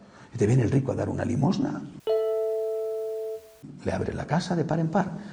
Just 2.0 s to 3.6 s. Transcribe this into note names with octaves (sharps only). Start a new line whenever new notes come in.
A4 E5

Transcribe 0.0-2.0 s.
Te viene el rico a dar una limosna,